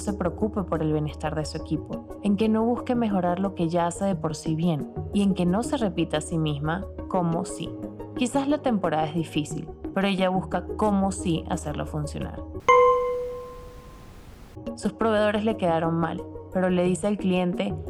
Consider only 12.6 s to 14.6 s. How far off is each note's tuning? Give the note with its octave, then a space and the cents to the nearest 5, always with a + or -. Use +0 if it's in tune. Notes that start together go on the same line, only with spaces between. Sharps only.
B4 +0 C6 +0